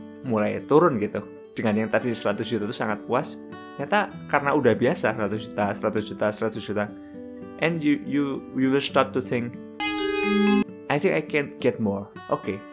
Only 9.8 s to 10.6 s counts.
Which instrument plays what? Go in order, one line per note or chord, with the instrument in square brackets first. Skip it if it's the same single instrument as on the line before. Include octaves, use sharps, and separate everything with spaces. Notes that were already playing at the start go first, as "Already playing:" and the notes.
Already playing: [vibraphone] D#4 [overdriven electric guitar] G#4
[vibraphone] G4
G#3
C4